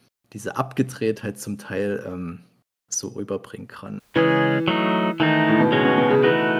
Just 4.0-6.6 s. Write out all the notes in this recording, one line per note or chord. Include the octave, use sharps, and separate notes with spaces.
C#3 E3 G#3 C#4 G#4
F#3 A3 D#4
D#3 E3 A3 D#4
A2
B2
C#3 G#3 C#4 F#4 C#5
B2
B2
C#3
E3 A3 D#4 F#4 B4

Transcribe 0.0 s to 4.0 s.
diese Abgedrehtheit zum Teil ähm, so rüberbringen kann.